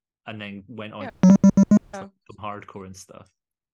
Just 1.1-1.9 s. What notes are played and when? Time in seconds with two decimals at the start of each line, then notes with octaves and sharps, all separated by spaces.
1.23 F#3
1.30 G3
1.44 G3
1.57 G3
1.71 G#3